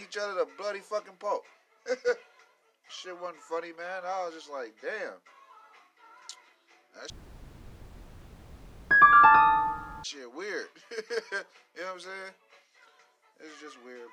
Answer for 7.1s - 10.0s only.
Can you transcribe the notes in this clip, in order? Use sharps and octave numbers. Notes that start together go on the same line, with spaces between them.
G#6
D6
F6
A5
D#6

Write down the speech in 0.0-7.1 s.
each other to bloody fucking pulp. shit wasn't funny, man. I was just like, damn. That